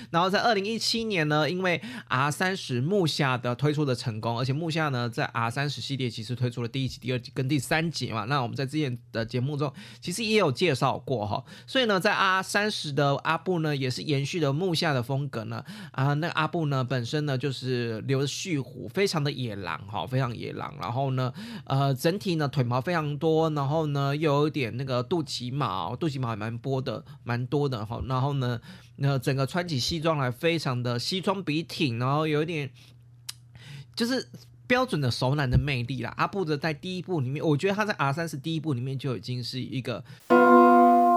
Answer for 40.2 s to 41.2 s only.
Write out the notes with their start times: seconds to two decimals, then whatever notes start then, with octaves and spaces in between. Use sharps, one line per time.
40.30 B3 F4